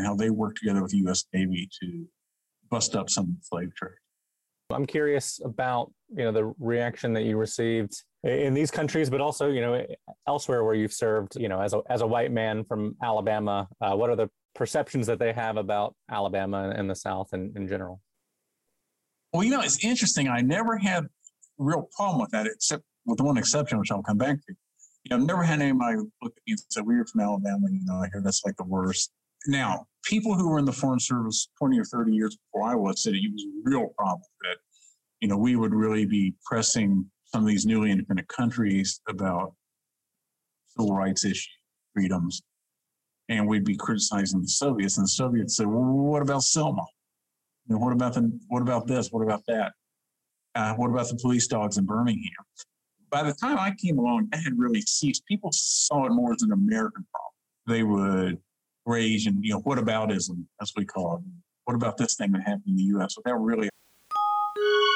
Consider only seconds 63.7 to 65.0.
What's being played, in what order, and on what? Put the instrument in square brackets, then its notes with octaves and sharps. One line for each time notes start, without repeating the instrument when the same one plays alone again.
[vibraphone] G#5 D#6
[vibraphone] G#4 [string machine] C#6 F#6